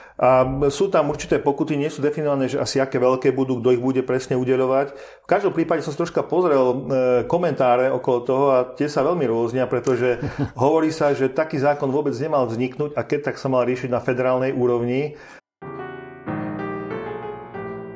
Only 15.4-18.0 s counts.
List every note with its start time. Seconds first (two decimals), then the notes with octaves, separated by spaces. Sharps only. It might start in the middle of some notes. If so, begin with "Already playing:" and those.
15.62 E2 C#3 E3 G4
15.79 F#4
16.27 A#1 G#2 D#3
16.59 G4
16.90 B1 A#2 A4
17.06 G#4
17.23 G#4
17.54 A#1 A2 E3 G4